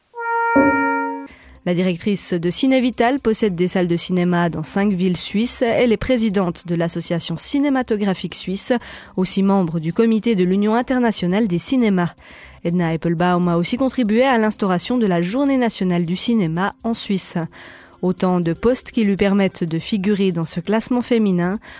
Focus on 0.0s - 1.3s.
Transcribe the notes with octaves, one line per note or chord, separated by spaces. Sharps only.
A#4
C#4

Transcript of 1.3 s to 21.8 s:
La directrice de Ciné Vital possède des salles de cinéma dans cinq villes suisses. Elle est présidente de l'association cinématographique suisse, aussi membre du comité de l'Union internationale des cinémas. Edna Applebaum a aussi contribué à l'instauration de la Journée nationale du cinéma en Suisse. Autant de postes qui lui permettent de figurer dans ce classement féminin.